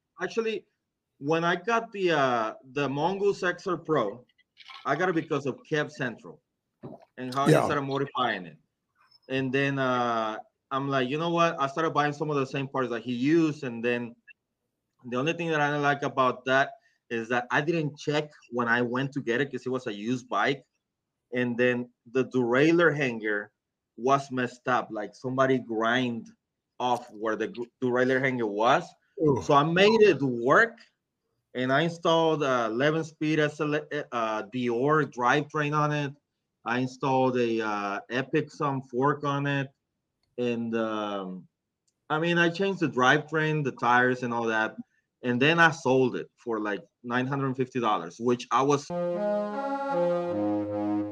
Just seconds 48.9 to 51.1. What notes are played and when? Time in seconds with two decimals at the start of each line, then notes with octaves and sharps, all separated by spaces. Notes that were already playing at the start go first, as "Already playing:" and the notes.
Already playing: F3
49.14 G#3
49.52 C#4
49.90 F3
50.28 G#2
50.67 G#2